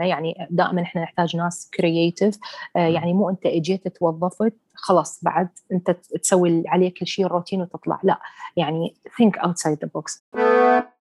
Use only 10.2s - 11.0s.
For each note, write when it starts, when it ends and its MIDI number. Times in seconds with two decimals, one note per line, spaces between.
10.35 10.78 57
10.35 10.78 59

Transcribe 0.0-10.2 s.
يعني دائما إحنا نحتاج ناس creative يعني مو أنت إجيت توظفت خلاص بعد أنت تسوي عليك كل شيء الروتين وتطلع. لا يعني think outside the box.